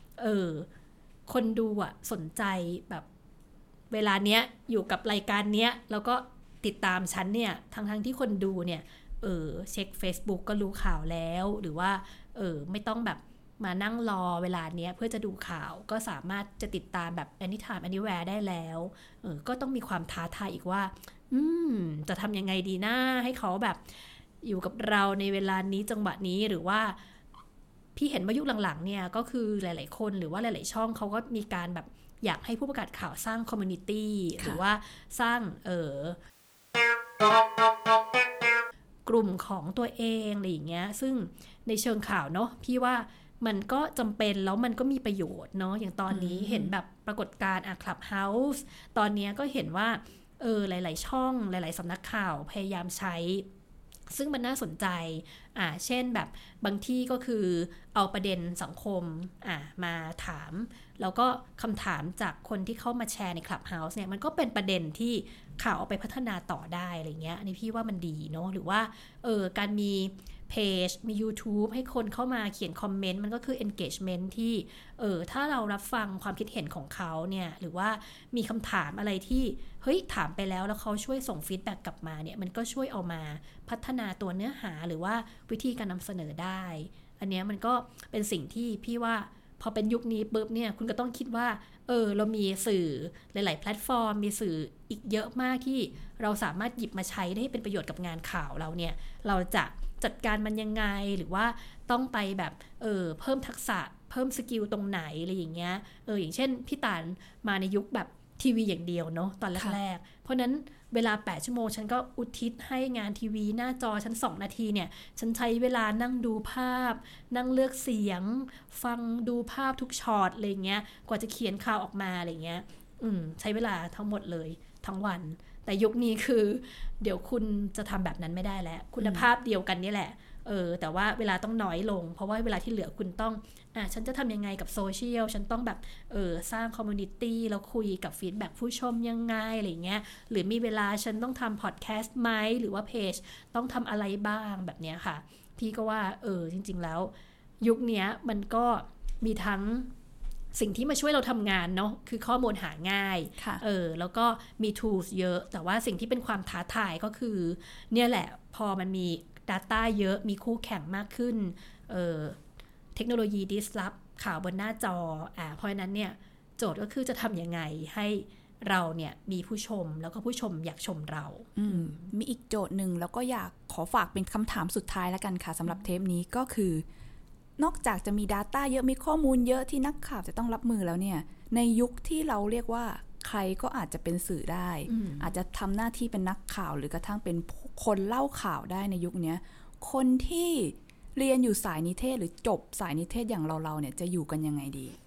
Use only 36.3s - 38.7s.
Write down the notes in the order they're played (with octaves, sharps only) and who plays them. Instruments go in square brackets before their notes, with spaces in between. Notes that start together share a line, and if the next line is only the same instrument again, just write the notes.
[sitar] A#3
G#3
A3
A3
A3
B3
A#3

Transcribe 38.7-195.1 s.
กลุ่มของตัวเองอะไรอย่างเงี้ย ซึ่งในเชิงข่าวเนาะพี่ว่ามันก็จำเป็นแล้วมันก็มีประโยชน์เนาะอย่างตอนนี้เห็นแบบปรากฏการณ์อะคลับเฮาส์ตอนเนี้ยก็เห็นว่าเออหลาย ๆ ช่องหลาย ๆสำนักข่าวพยายามใช้ซึ่งมันน่าสนใจอ่า เช่นแบบบางที่ก็คือเอาประเด็นสังคมอ่า มาถามแล้วก็ คำถามจากคนที่เข้ามาแชร์ใน Clubhouse เนี่ยมันก็เป็นประเด็นที่ ข่าวเอาไปพัฒนาต่อได้อะไรเงี้ยอันนี้พี่ว่ามันดีเนาะหรือว่าเออการมีเพ จมี YouTube ให้คนเข้ามาเขียนคอมเมนต์ มันก็คือ engagement ที่ เออถ้าเรารับฟังความคิดเห็นของเขาเนี่ย หรือว่ามีคำถามอะไรที่ เฮ้ย ถามไปแล้วแล้วเขาช่วยส่ง feedback กลับมาเนี่ย มันก็ช่วยเอามา พัฒนาตัวเนื้อหาหรือว่าวิธีการนำเสนอได้อันเนี้ยมันก็เป็นสิ่งที่พี่ว่าพอเป็นยุคนี้ปุ๊บเนี่ยคุณก็ต้องคิดว่าเออ เรามีสื่อหลาย ๆ แพลตฟอร์ม มีสื่ออีกเยอะมากที่เราสามารถหยิบมาใช้ได้เป็นประโยชน์กับงานข่าวเราเนี่ยเราจะจัดการมันยังไงหรือว่าต้องไปแบบเออเพิ่มทักษะ เพิ่ม skill ตรงไหนอะไรอย่างเงี้ยเอออย่างเช่นพี่ตาล มาในยุคแบบทีวีอย่างเดียวเนาะตอนแรกๆเพราะนั้น เวลา 8 ชั่วโมง ฉันก็อุทิศให้งานทีวี หน้าจอฉัน 2 นาทีเนี่ย ฉันใช้เวลานั่งดูภาพนั่งเลือกเสียงฟังดูภาพทุกช็อตอะไรเงี้ย กว่าจะเขียนข่าวออกมาอะไรเงี้ยอืม ใช้เวลาทั้งหมดเลยทั้งวันแต่ยุคนี้คือเดี๋ยวคุณจะทำแบบนั้นไม่ได้แล้ว คุณภาพเดียวกันนี่แหละเออแต่ว่าเวลาต้องน้อยลง เพราะว่าเวลาที่เหลือคุณต้องอะฉันจะทำยังไงกับโซเชียลฉันต้องแบบ เออสร้าง community แล้วคุยกับ feedback ผู้ชมยังไงอะไรเงี้ยหรือมีเวลาฉันต้องทำพอดแคสต์ไหม หรือว่าเพจต้องทำอะไรบ้างแบบเนี้ยค่ะพี่ก็ว่าเออจริง ๆ แล้วยุคนี้มันก็มีทั้งสิ่งที่มาช่วยเราทำงานเนาะคือข้อมูลหาง่ายเออแล้วก็ มี tools เยอะ แต่ว่าสิ่งที่เป็นความท้าทายก็คือ เนี่ยแหละพอมันมี Data เยอะมีคู่แข่งมากขึ้น เเทคโนโลยี disrupt ข่าวบนหน้าจอ อ่าเพราะฉะนั้นเนี่ยโจทย์ก็คือจะทำยังไงให้เราเนี่ยมีผู้ชมแล้วก็ผู้ชมอยากชมเราอืมมีอีกโจทย์หนึ่งแล้วก็อยากขอฝากเป็นคำถามสุดท้ายแล้วกันค่ะสำหรับเทปนี้ก็คือ นอกจากจะมี Data เยอะมีข้อมูลเยอะที่นักข่าวจะต้องรับมือแล้วเนี่ย ในยุคที่เราเรียกว่าใครก็อาจจะเป็นสื่อได้อาจจะทำหน้าที่เป็นนักข่าวหรือกระทั่งเป็นคนเล่าข่าวได้ในยุคนี้คนที่เรียนอยู่สายนิเทศหรือจบสายนิเทศอย่างเราเราเนี่ยจะอยู่กันยังไงดี